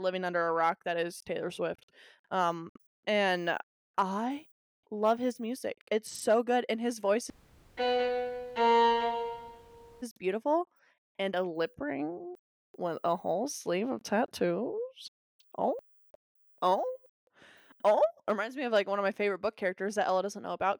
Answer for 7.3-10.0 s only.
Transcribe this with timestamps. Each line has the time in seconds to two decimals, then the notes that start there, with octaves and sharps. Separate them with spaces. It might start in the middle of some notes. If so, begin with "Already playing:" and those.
7.78 B3
8.55 A#3